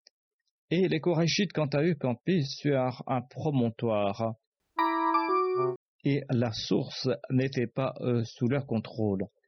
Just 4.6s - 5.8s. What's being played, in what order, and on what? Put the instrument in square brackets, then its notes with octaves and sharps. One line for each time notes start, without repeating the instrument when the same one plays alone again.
[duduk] E4 [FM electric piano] A#5 B5 D6
[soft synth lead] A5 [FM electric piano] D6
[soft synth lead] F#4
[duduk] C3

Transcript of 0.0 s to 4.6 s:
Et les Korachites, quant à eux, campaient sur un promontoire,